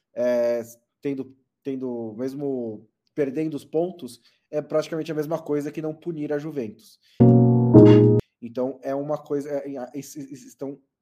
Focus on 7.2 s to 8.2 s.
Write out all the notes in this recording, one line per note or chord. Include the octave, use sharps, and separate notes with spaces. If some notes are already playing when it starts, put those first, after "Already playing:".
Already playing: B2 F#3 A#3 C#4
A#2 G#3 D#4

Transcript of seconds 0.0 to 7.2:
é, tendo, tendo. mesmo perdendo os pontos, é praticamente a mesma coisa que não punir a Juventus.